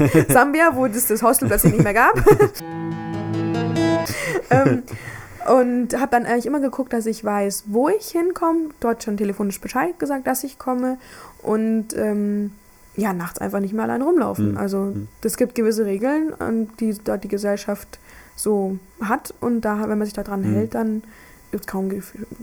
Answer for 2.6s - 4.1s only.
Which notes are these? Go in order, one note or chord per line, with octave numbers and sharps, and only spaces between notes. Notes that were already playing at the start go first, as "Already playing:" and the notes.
Already playing: E3
A2
E3
A2 G#3
E3 A3
A2 A#3
E3 E4